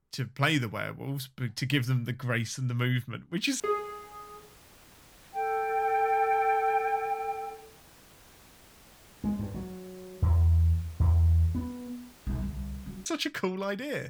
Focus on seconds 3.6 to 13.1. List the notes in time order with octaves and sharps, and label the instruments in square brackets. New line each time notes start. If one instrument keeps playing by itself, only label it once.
[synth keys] G#4
[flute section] A4 G5
[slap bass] G#3
G2
F#3
E2
E2
B3
[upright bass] B1
C2 D3
F#3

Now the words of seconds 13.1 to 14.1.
such a cool idea.